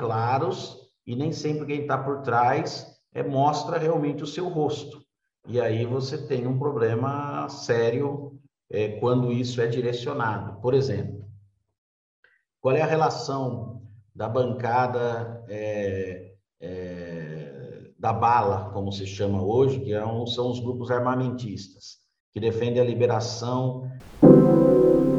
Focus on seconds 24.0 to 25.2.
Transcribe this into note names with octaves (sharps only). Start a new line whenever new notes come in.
D3 E3 F#3 G3 B3 C4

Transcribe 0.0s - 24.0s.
claros e nem sempre quem está por trás é, mostra realmente o seu rosto. E aí você tem um problema sério é, quando isso é direcionado. Por exemplo, qual é a relação da bancada é, é, da bala, como se chama hoje, que é são os grupos armamentistas, que defendem a liberação